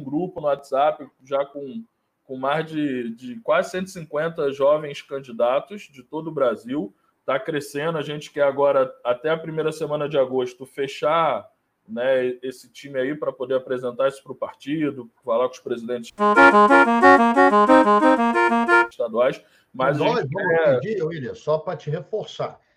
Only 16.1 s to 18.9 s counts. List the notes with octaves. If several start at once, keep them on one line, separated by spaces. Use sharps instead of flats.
G#3
C#4 F4 A#4
G#3
C#4 F4 A#4
A#3
C#4 F#4
A#3
C#4 F#4
G#3
C4 D#4
G#3
C4 D#4
A#3
F4 A#4
A#3
F4 A#4